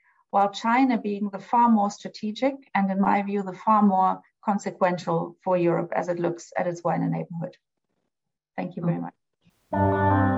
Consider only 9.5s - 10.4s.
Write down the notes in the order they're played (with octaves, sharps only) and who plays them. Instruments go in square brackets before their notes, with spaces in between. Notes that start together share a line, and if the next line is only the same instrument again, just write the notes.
[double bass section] G2 [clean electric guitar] D4
[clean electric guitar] D4
C4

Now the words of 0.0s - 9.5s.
while China being the far more strategic and, in my view, the far more consequential for Europe as it looks at its wider neighborhood. Thank you very much.